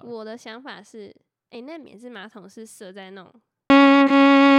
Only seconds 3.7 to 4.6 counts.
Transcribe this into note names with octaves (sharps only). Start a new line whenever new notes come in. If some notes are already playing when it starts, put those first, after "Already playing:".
Already playing: C#4
C#4